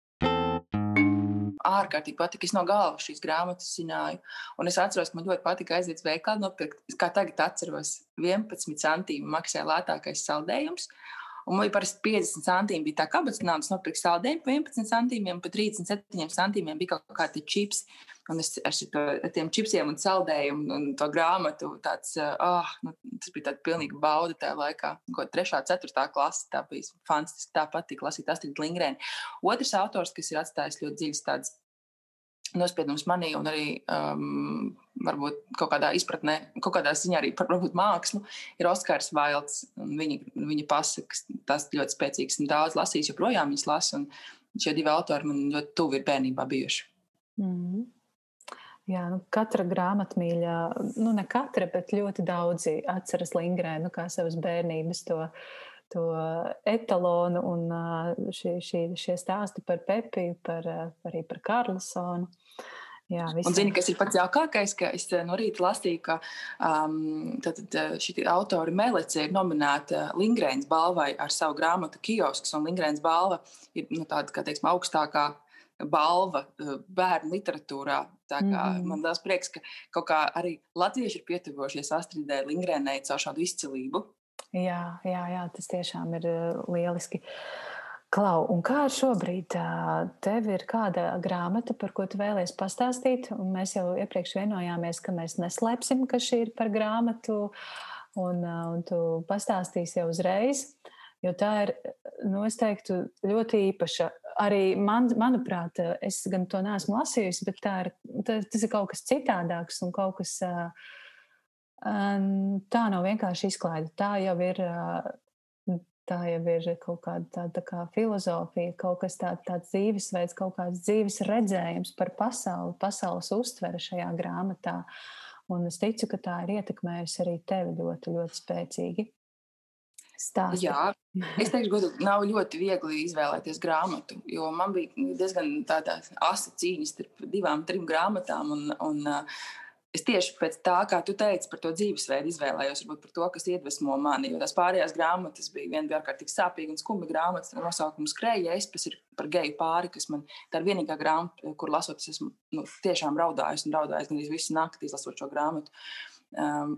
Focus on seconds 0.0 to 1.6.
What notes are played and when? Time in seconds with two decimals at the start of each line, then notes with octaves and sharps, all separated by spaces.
0.22 E2 C4 A4
0.74 G#2
0.96 D4